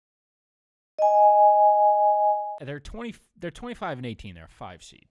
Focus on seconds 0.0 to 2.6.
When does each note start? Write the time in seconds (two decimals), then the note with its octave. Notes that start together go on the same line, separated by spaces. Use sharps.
0.99 D#5 G#5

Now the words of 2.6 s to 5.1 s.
They're 20 they're 25 and 18. They're a 5 seed.